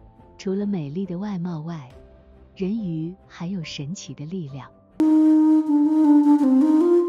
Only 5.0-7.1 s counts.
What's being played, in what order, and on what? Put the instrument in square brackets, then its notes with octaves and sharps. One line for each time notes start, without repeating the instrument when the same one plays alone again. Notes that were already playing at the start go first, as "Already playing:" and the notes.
Already playing: [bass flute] D#4
D4
D#4
D4
D4
D4
C4
D#4
F4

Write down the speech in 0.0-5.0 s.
除了美丽的外貌外，人鱼还有神奇的力量，